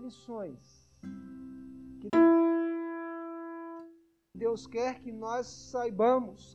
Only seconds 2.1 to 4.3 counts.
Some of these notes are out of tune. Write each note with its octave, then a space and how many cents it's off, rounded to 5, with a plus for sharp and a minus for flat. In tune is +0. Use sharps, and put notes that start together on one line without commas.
E4 +15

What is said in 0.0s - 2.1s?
lições que